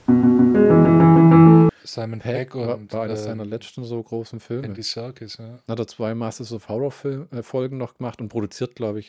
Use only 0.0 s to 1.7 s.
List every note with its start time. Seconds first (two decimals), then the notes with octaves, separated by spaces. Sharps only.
0.08 B2
0.23 B2
0.39 B2
0.54 G#3
0.70 E3
0.85 E3
1.00 E3
1.16 E3
1.31 E3
1.46 A3